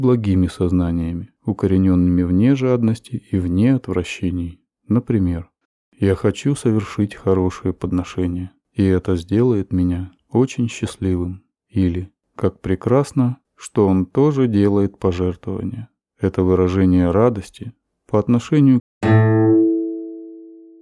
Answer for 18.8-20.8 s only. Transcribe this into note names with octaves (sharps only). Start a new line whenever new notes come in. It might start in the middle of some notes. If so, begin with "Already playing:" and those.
A2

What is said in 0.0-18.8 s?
благими сознаниями, укорененными вне жадности и вне отвращений. Например, «Я хочу совершить хорошее подношение, и это сделает меня очень счастливым». Или «Как прекрасно, что он тоже делает пожертвования». Это выражение радости по отношению